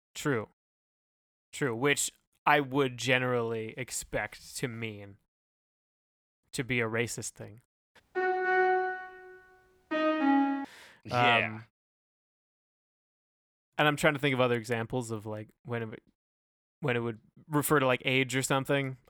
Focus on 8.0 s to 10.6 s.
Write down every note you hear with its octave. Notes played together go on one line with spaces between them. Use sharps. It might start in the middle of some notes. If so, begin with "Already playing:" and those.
F#4
F#4
D#4
C#4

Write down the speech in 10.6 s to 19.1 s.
Yeah. Um, and I'm trying to think of other examples of like when it would, when it would refer to like age or something.